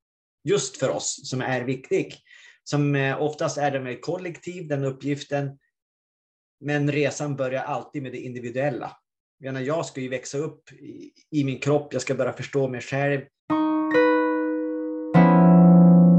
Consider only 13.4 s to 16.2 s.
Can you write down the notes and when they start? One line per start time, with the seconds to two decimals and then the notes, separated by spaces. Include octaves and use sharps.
13.50 D#4 C#6
13.91 B4 A#6
15.14 F3 B3 C#4 E4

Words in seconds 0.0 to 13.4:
just för oss som är viktig. Som eh, oftast är det med kollektiv, den uppgiften. Men resan börjar alltid med det individuella. Jag, ska ju växa upp i, i, min kropp, jag ska börja förstå mig själv,